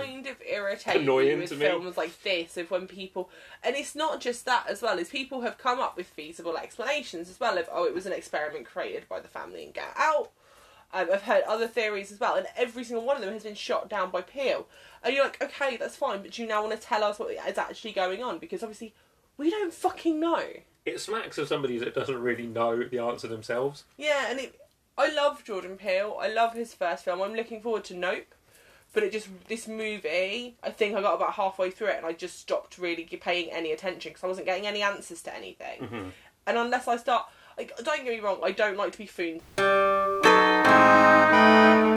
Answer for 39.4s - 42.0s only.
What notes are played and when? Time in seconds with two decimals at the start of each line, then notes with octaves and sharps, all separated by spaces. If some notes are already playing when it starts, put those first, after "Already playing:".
39.58 G3
40.23 F#3 D#4 A4 B4
40.65 A2 E3 G#3 C4 C5
41.32 A3 B4 G5 B5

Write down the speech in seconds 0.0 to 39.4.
kind of irritate annoying with to me. films like this of when people and it's not just that as well as people have come up with feasible explanations as well of oh it was an experiment created by the family and get out um, I've heard other theories as well and every single one of them has been shot down by Peele and you're like okay that's fine but you now want to tell us what is actually going on because obviously we don't fucking know It smacks of somebody that doesn't really know the answer themselves. yeah, and it, I love Jordan Peele. I love his first film. I'm looking forward to Nope. But it just this movie, I think I got about halfway through it and I just stopped really paying any attention because I wasn't getting any answers to anything. Mm-hmm. And unless I start, like, don't get me wrong, I don't like to be spoon